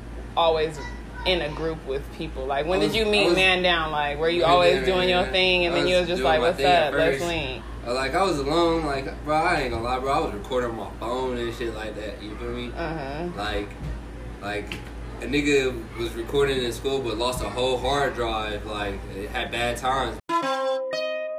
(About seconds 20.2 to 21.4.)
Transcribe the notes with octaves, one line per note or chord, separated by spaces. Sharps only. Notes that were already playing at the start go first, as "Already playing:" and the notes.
E4
C4
D#5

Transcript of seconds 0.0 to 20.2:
always in a group with people? Like, when was- did you meet was- man down? Like, were you Man always down, doing yeah. your thing, and I then you was was just like, "What's up? Let's first. link." Uh, Like I was alone, like bro, I ain't gonna lie, bro. I was recording on my phone and shit like that. You feel me? Uh huh. Like, like a nigga was recording in school but lost a whole hard drive. Like it had bad times,